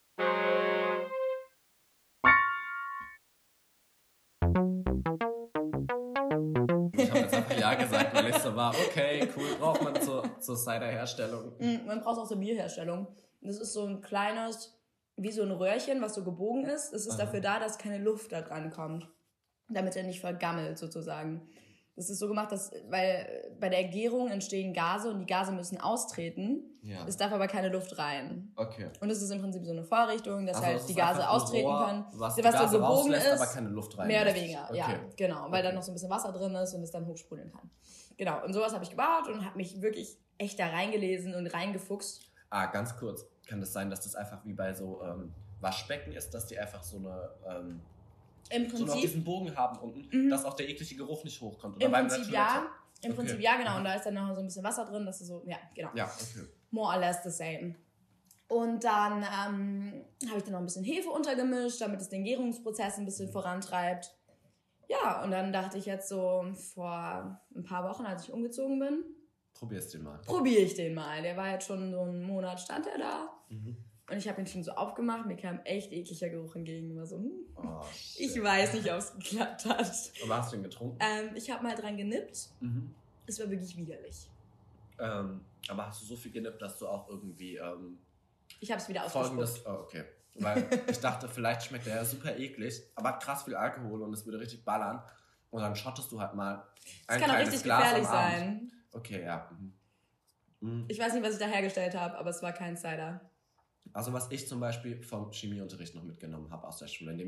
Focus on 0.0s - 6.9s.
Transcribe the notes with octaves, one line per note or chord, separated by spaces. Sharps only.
F#3 G#3 C5
C6 C#6 F6 A6 A#6 C#7
F2
F#3
C2
E3
A#3
D#3
C#2
B3
C#4
D#3
B2
F3